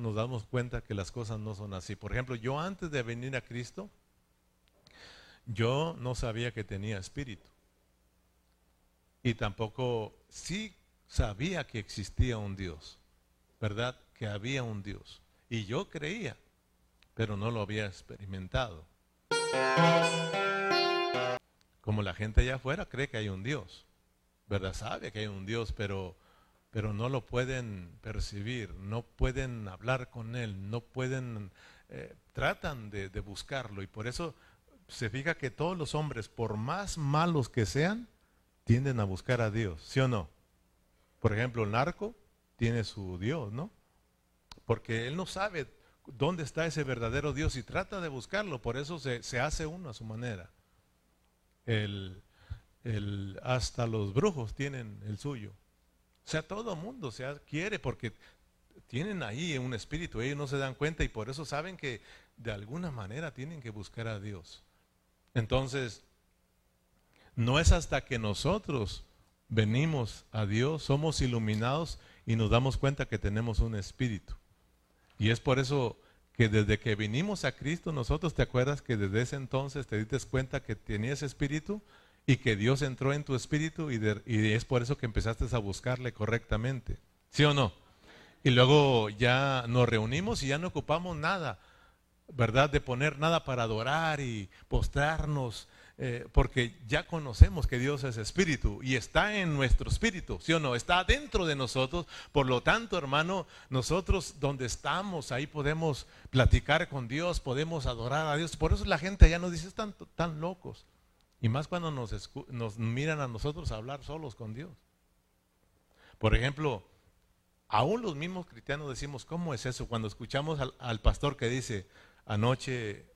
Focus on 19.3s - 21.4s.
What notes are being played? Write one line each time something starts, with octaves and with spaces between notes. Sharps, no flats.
A#4
C3
E3
B4
G3
F4
B2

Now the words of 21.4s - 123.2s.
Como la gente allá afuera cree que hay un Dios, ¿verdad? Sabe que hay un Dios, pero pero no lo pueden percibir, no pueden hablar con Él, no pueden, eh, tratan de, buscarlo y por eso se fija que todos los hombres, por más malos que sean, tienden a buscar a Dios, ¿sí o no? Por ejemplo, el narco tiene su Dios, ¿no? Porque él no sabe dónde está ese verdadero Dios y trata de buscarlo, por eso se, se hace uno a su manera. El, el, hasta los brujos tienen el suyo. O sea, todo mundo sea, quiere porque tienen ahí un espíritu, ellos no se dan cuenta y por eso saben que de alguna manera tienen que buscar a Dios. Entonces, no es hasta que nosotros venimos a Dios, somos iluminados y nos damos cuenta que tenemos un espíritu. Y es por eso que desde que vinimos a Cristo, nosotros te acuerdas que desde ese entonces te diste cuenta que tenías espíritu y que Dios entró en tu espíritu y, y, es por eso que empezaste a buscarle correctamente. ¿Sí o no? Y luego ya nos reunimos y ya no ocupamos nada, ¿verdad? De poner nada para adorar y postrarnos eh, porque ya conocemos que Dios es espíritu y está en nuestro espíritu, ¿sí o no? Está dentro de nosotros. Por lo tanto, hermano, nosotros donde estamos, ahí podemos platicar con Dios, podemos adorar a Dios. Por eso la gente ya nos dice, están tan locos. Y más cuando nos, nos miran a nosotros hablar solos con Dios. Por ejemplo, aún los mismos cristianos decimos, ¿cómo es eso? Cuando escuchamos al pastor que dice, Anoche